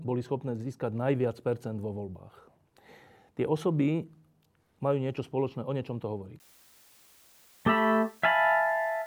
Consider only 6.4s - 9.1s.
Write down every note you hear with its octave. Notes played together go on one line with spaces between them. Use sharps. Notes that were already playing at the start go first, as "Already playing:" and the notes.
A3 G4 A4 E5 B5
E5 F5 G#5 A5 B5